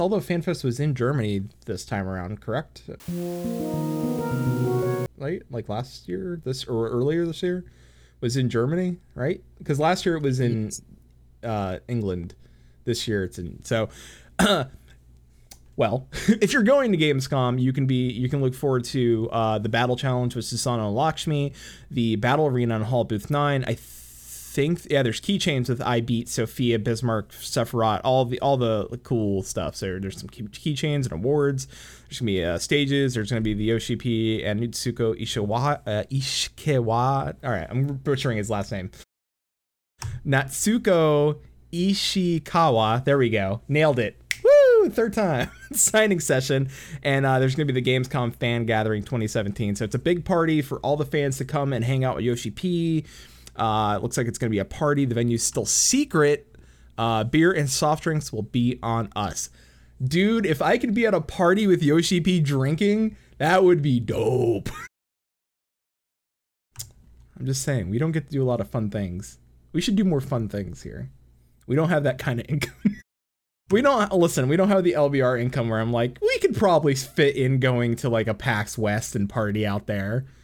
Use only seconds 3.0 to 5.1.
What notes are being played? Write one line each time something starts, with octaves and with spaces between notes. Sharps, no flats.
F3
A#3
D#4
D#3
B3
A#4
C3
B2
F#4
C#5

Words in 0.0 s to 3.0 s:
Although fan fest was in Germany this time around, correct?